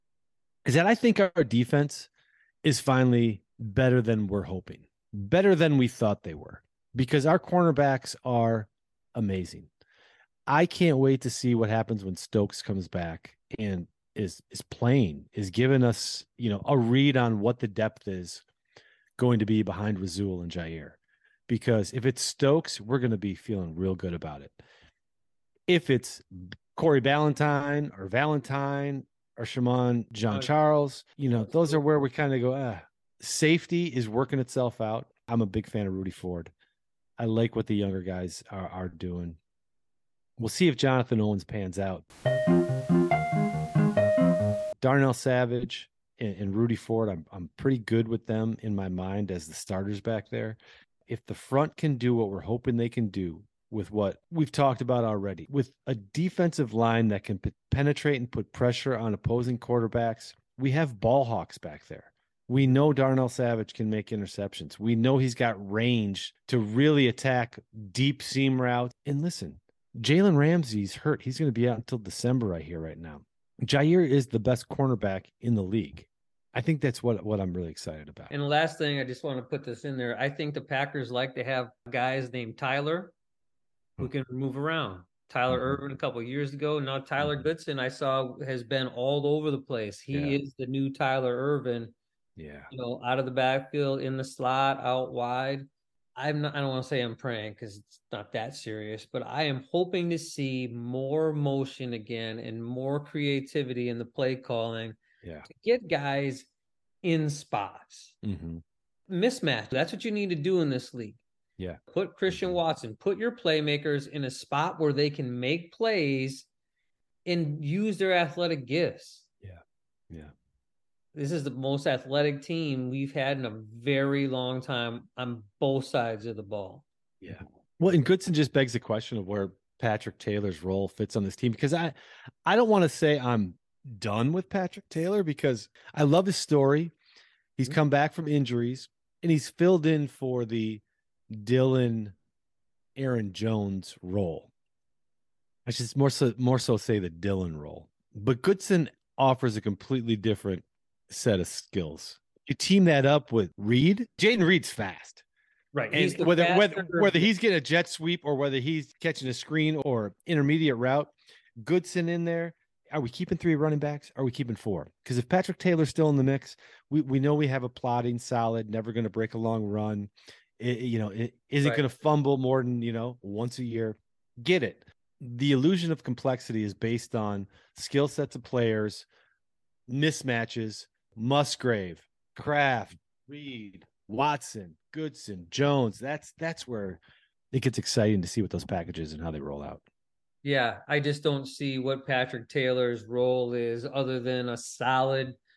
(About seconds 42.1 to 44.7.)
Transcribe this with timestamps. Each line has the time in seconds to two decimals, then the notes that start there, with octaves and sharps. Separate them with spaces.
42.25 C3 D#5
42.47 F3 C4 F4
42.69 C3
42.89 F3 C4 F4
43.11 D#2 F5
43.32 D#3 G#3
43.53 D#2
43.75 D#3 G#3
43.97 G#2 D#5
44.18 F3 C4
44.40 G#2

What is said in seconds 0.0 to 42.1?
Is that I think our defense is finally better than we're hoping. Better than we thought they were. Because our cornerbacks are amazing. I can't wait to see what happens when Stokes comes back and is is playing, is giving us, you know, a read on what the depth is going to be behind Rasul and Jair because if it's Stokes, we're going to be feeling real good about it. If it's Corey Ballentine or Valentine or Shemar Jean-Charles, you know, those are where we kind of go, ah, safety is working itself out. I'm a big fan of Rudy Ford. I like what the younger guys are, are doing. We'll see if Jonathan Owens pans out.